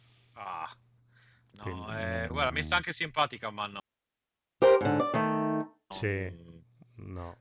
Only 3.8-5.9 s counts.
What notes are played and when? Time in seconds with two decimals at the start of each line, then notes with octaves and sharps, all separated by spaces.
4.62 G4 A#4 C5
4.81 G#2 D3
5.00 D5
5.14 D#3 A3